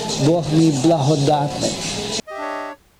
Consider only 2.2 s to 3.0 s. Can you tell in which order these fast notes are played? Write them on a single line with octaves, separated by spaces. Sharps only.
D#5 G4 E5 D4 C#5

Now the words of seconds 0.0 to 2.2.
Бог мій благодатний.